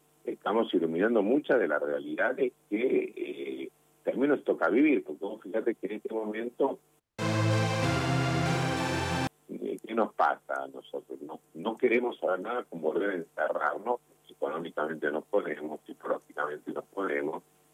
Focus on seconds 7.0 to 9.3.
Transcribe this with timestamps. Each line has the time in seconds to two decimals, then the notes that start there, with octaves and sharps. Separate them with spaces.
7.18 A2 E3 C5
7.51 G5
7.82 E2 C3 E3 F5
8.45 F2 C3 E3 G5
8.77 A5